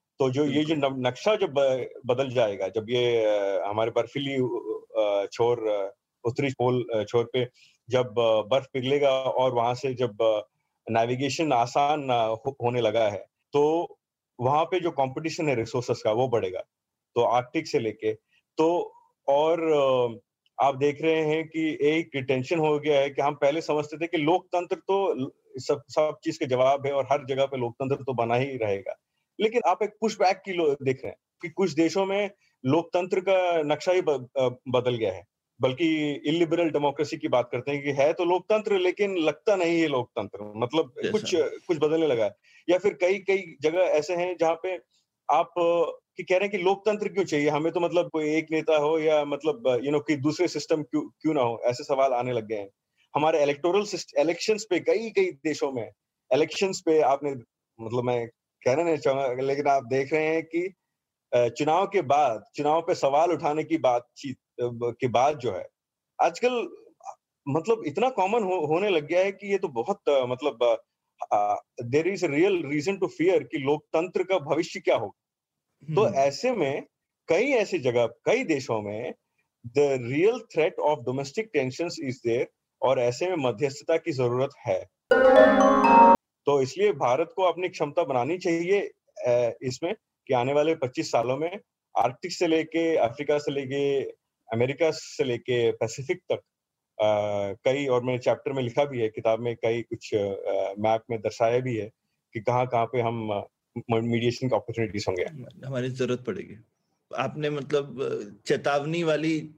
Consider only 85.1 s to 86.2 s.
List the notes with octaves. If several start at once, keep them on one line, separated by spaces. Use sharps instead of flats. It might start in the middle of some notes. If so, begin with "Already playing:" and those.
C4 C5
C#4
G#3 C4 D#5
C#6
F#3 A#3 A#5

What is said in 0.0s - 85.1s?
तो जो ये जो नक्शा जब बदल जाएगा जब ये हमारे बर्फीली छोर उत्तरी पोल छोर पे जब बर्फ़ पिघलेगा और वहाँ से जब नेविगेशन आसान होने लगा है तो वहाँ पे जो कंपटीशन है रिसोर्सेस का वो बढ़ेगा। तो आर्कटिक से लेके तो और आप देख रहे हैं कि एक टेंशन हो गया है कि हम पहले समझते थे कि लोकतंत्र तो सब सब चीज़ के जवाब है और हर जगह पे लोकतंत्र तो बना ही रहेगा। लेकिन आप एक पुश बैक की देख रहे हैं कि कुछ देशों में लोकतंत्र का नक्शा ही बदल गया है। बल्कि इलिबरल डेमोक्रेसी की बात करते हैं कि है तो लोकतंत्र लेकिन लगता नहीं है लोकतंत्र। मतलब कुछ कुछ बदलने लगा है। या फिर कई कई जगह ऐसे हैं जहाँ पे आप कि कह रहे हैं कि लोकतंत्र क्यों चाहिए? हमें तो मतलब कोई एक नेता हो या मतलब यू नो कि दूसरे सिस्टम क्यों क्यों ना हो? ऐसे सवाल आने लग गए हैं। हमारे इलेक्टोरल इलेक्शंस पे कई कई देशों में इलेक्शंस पे आपने मतलब मैं कहना नहीं चाहूँगा लेकिन आप देख रहे हैं कि चुनाव के बाद चुनाव पे सवाल उठाने की बातचीत के बाद जो है आजकल मतलब इतना कॉमन हो, होने लग गया है कि ये तो बहुत मतलब there is real reason to fear कि लोकतंत्र का भविष्य क्या होगा। तो हम्म। ऐसे में कई ऐसी जगह कई देशों में the real threat of domestic tension is there और ऐसे में मध्यस्थता की ज़रूरत है।